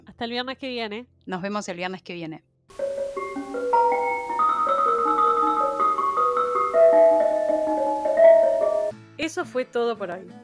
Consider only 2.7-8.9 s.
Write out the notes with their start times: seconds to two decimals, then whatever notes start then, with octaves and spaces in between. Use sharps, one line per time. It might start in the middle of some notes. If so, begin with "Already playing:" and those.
Already playing: G4
2.79 C#5
2.98 C#5
3.17 G4
3.36 C#4
3.54 B4
3.73 B4 A#5
3.92 E4 G5
4.11 E4
4.29 E4
4.39 D#6
4.49 E4 E6
4.58 D#6
4.67 C#5 E6
4.78 D#6
4.86 A#4 E6
4.98 D#6
5.05 D#4 E6
5.18 D#6
5.24 A#4 E6
5.37 D#6
5.42 D#4 E6
5.57 D#6
5.60 C#5
5.80 G4 D#6
5.98 G4 C#6
6.17 B4 D#6
6.36 B4 E6
6.55 G4 D#6
6.74 B4 E5
6.92 D#4 E5
7.11 D#4
7.20 D#5
7.30 D#4
7.49 D#4 D#5
7.67 D#4
7.77 C#5
7.87 D#4
8.05 C#5 D#5
8.17 E5
8.24 E4 D#5
8.42 E4 C#5
8.61 G#4 D#5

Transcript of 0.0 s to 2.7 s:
Hasta el viernes que viene. Nos vemos el viernes que viene.